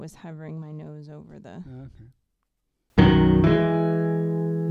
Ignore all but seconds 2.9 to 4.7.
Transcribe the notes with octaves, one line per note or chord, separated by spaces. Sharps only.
B1 F#2 D#3 F#3
E3 G#3